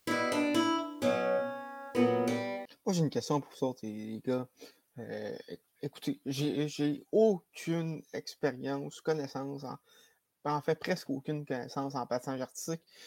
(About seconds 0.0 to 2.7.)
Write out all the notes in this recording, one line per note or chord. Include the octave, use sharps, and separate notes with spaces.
B2 G3 E4
D4
E4
B2 F#3 C#4
A#2 F#3 B3
G3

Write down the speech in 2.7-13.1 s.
Moi, j'ai une question pour vous les gars. Euh, écoutez, j'ai aucune expérience, connaissance, en, fait presque aucune connaissance en patinage artistique.